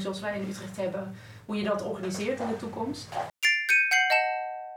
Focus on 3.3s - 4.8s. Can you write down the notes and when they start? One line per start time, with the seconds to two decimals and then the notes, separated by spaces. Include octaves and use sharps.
3.43 A6 C7 D7 F7
3.69 G6 C#7 D#7
3.91 F#5 G6 C7 F#7
4.10 D#5 F#5 A5 E7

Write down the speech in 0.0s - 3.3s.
zoals wij in Utrecht hebben, hoe je dat organiseert in de toekomst.